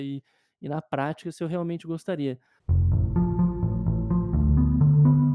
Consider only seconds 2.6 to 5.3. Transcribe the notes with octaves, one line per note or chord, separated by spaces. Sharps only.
F1
A1
F3
F3
A1
A1
F3
D2
B3
D3
B3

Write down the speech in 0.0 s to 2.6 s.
e, e na prática se eu realmente gostaria.